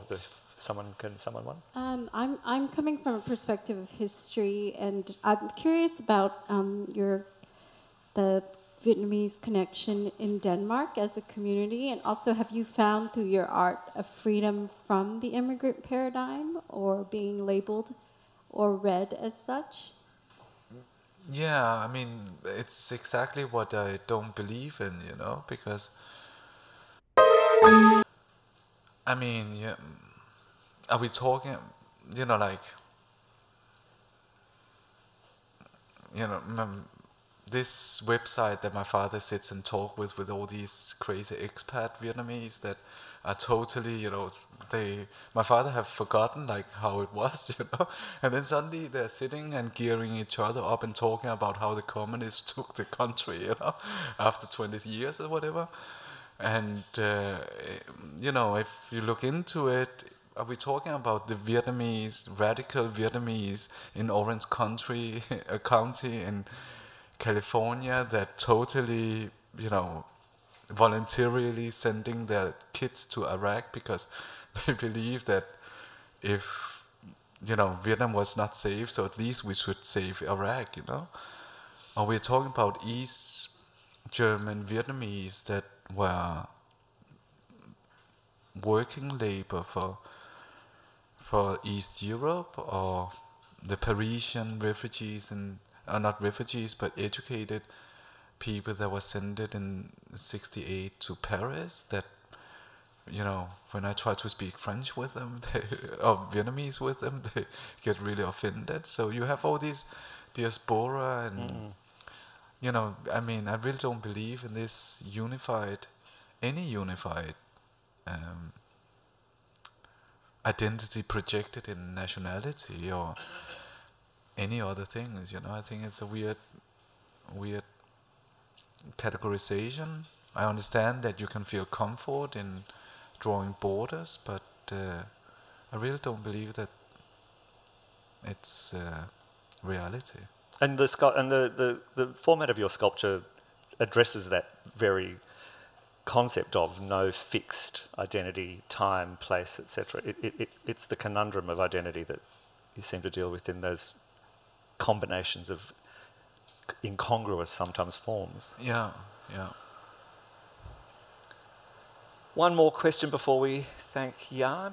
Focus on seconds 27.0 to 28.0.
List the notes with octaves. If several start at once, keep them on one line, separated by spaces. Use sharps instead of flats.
A4 A#4 C5 D#5 E5
A3 G#4 A4 D#6 G#6